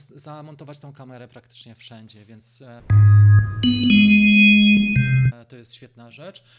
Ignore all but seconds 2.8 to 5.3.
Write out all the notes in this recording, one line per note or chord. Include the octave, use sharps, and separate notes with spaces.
G#2
B3
G#3
C3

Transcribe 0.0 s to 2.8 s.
zamontować tą kamerę praktycznie wszędzie, więc